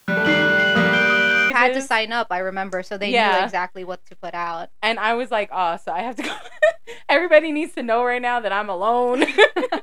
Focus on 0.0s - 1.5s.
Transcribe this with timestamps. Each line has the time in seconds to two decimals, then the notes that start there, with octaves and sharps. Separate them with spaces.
0.08 G3 F#6
0.17 A3
0.25 D#3 G3 C7 F#7
0.42 F#6
0.58 C7 F#7
0.75 G3 A#3 D#6
0.93 G6 D7 G7
1.10 D#6
1.26 G6 D7 G7